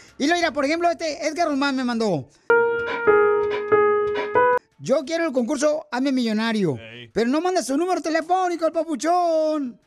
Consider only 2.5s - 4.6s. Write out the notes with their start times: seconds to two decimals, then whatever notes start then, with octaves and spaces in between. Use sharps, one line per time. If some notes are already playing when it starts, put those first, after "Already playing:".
Already playing: A#4
3.07 G#4
3.72 G#4
4.35 B4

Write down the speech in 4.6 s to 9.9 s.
yo quiero el concurso Hazme Millonario. Pero no manda su número telefónico al papuchón.